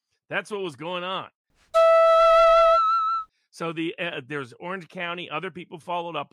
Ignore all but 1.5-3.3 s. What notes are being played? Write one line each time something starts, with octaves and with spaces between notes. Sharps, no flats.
E5 E6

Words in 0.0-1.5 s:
That's what was going on.